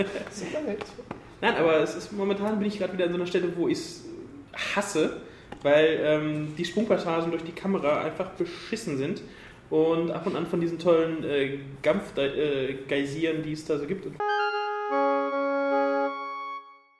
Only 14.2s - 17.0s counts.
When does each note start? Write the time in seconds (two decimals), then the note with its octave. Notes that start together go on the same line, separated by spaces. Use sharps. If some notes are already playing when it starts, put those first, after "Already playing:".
Already playing: G#4
14.29 G6
14.39 F6
14.53 G#4
14.91 C#4 C#6
15.31 C#4
15.71 G#4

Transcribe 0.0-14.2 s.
So lange jetzt. Nein, aber es ist momentan bin ich gerade wieder an so einer Stelle, wo ich es hasse, weil ähm, die Sprungpassagen durch die Kamera einfach beschissen sind und ab und an von diesen tollen äh, Gampf-Geysirn, die es da so gibt und